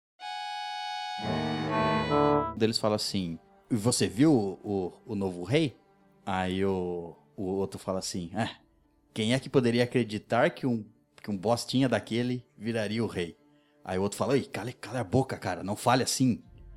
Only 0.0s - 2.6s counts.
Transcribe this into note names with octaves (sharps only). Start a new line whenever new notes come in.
F#5 G#5
D#2 A2
A3 B4
D3 E4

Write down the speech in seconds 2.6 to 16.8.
deles fala assim: Você viu o, o, o novo rei? Aí o, o outro fala assim: "É, Quem é que poderia acreditar que um, que um bostinha daquele viraria o rei? Aí o outro fala: Ei, cala, cala a boca, cara, não fale assim.